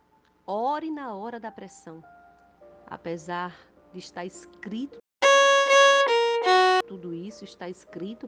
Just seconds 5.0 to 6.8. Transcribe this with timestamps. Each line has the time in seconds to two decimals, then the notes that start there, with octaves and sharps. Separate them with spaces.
5.24 C#5
5.70 C#5
6.10 A#4
6.45 F#4